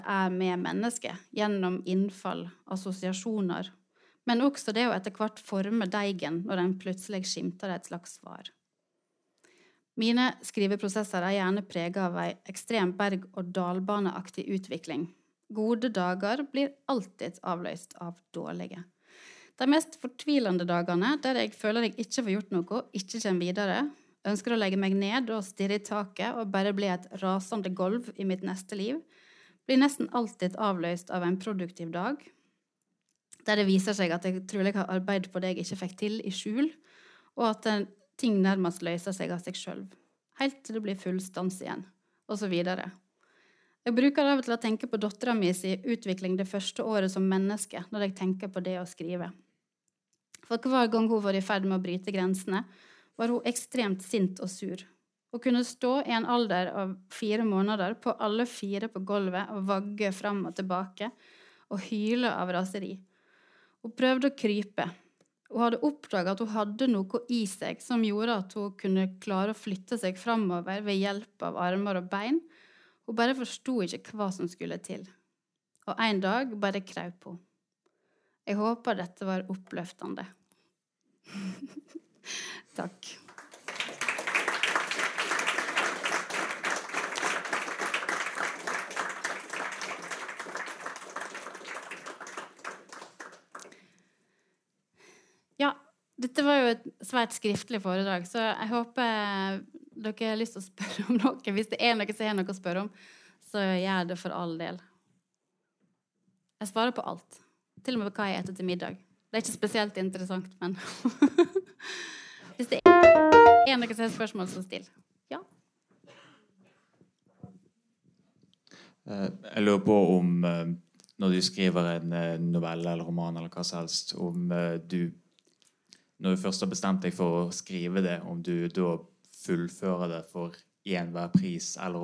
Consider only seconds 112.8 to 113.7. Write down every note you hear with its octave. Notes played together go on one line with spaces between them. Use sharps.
F4
E5
D#4
A#4
F5